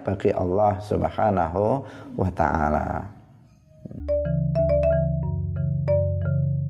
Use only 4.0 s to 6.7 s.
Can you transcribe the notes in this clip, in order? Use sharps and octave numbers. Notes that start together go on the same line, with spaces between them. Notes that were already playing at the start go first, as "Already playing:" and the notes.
Already playing: D2
D5
C#3 E3
D2 E5
D5
E5
C#3 E3
F#2
C#3 E3
F#2 D5
C#3 E3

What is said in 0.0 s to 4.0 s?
bagi Allah Subhanahu wa taala.